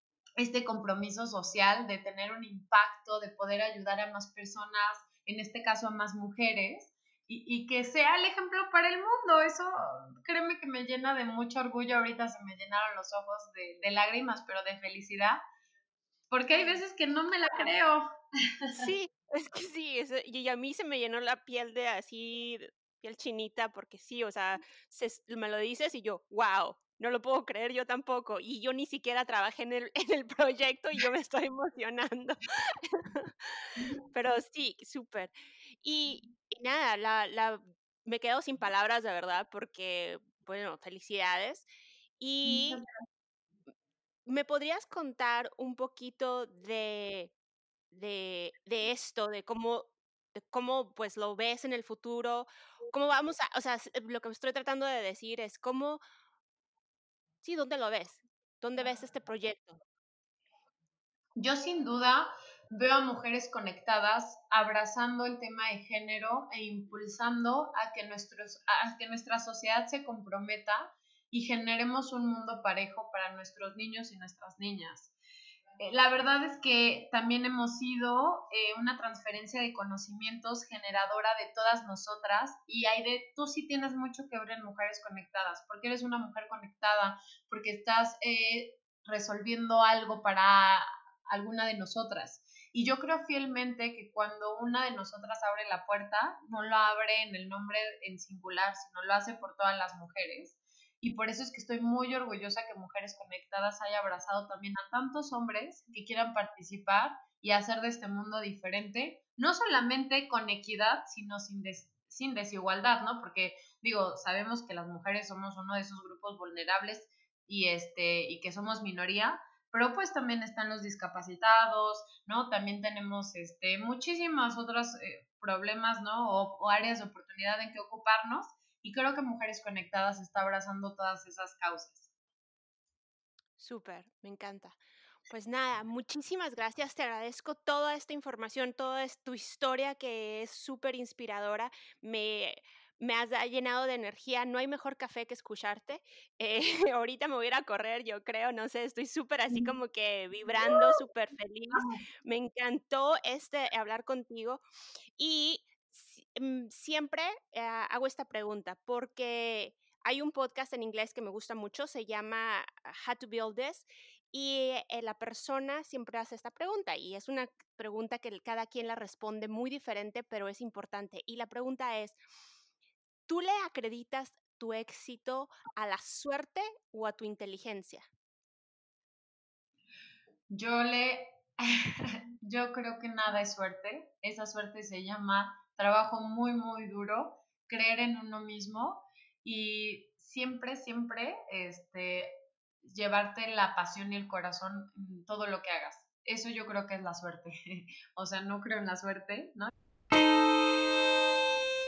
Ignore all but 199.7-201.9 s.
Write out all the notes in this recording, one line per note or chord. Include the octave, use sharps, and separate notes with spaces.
D#4 A4 C5 D#5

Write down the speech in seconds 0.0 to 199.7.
este compromiso social de tener un impacto, de poder ayudar a más personas, en este caso a más mujeres, y, que sea el ejemplo para el mundo. Eso créeme que me llena de mucho orgullo. Ahorita se me llenaron los ojos de, de lágrimas, pero de felicidad, porque hay veces que no me la creo. Sí, es que sí, y a mí se me llenó la piel de así, piel chinita, porque sí, o sea, me lo dices y yo, wow, no lo puedo creer yo tampoco. Y yo ni siquiera trabajé en el, en el proyecto y yo me estoy emocionando. Pero sí, súper. Y, nada, la, la, me quedo sin palabras de verdad porque, bueno, felicidades. Y me podrías contar un poquito de, de, de esto, de cómo cómo pues lo ves en el futuro, cómo vamos a, o sea, lo que estoy tratando de decir es cómo, sí, ¿dónde lo ves? ¿Dónde ves este proyecto? Yo sin duda veo a mujeres conectadas abrazando el tema de género e impulsando a que, nuestros, a que nuestra sociedad se comprometa y generemos un mundo parejo para nuestros niños y nuestras niñas. Eh, la verdad es que también hemos sido eh, una transferencia de conocimientos generadora de todas nosotras y hay de, tú sí tienes mucho que ver en Mujeres Conectadas, porque eres una mujer conectada, porque estás eh, resolviendo algo para alguna de nosotras. Y yo creo fielmente que cuando una de nosotras abre la puerta, no lo abre en el nombre en singular, sino lo hace por todas las mujeres y por eso es que estoy muy orgullosa que Mujeres Conectadas haya abrazado también a tantos hombres que quieran participar y hacer de este mundo diferente, no solamente con equidad, sino sin, desigualdad, ¿no? Porque digo, sabemos que las mujeres somos uno de esos grupos vulnerables y, este, y que somos minoría, pero pues también están los discapacitados, ¿no? También tenemos este, muchísimas otros eh, problemas, ¿no? o áreas de oportunidad en que ocuparnos y creo que Mujeres Conectadas está abrazando todas esas causas. Súper, me encanta. Pues nada, muchísimas gracias. Te agradezco toda esta información, toda tu historia que es súper inspiradora. Me, me has llenado de energía. No hay mejor café que escucharte. Eh, ahorita me voy a ir a correr, yo creo, no sé, estoy súper así como que vibrando, súper feliz. Me encantó este hablar contigo. Y Mm, siempre eh, hago esta pregunta porque hay un podcast en inglés que me gusta mucho, se llama How to Build This, y eh, la persona siempre hace esta pregunta y es una pregunta que cada quien la responde muy diferente, pero es importante. Y la pregunta es, ¿tú le acreditas tu éxito a la suerte o a tu inteligencia? Yo le, yo creo que nada es suerte, esa suerte se llama trabajo muy, muy duro, creer en uno mismo y siempre, siempre este, llevarte la pasión y el corazón en todo lo que hagas. Eso yo creo que es la suerte. o sea, no creo en la suerte, ¿no?